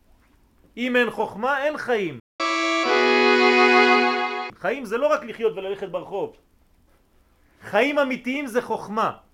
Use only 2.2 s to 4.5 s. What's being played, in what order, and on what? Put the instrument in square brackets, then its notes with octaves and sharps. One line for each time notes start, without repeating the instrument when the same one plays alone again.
[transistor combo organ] E4 C#5 D6
[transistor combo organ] B3 [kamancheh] F#4 G#4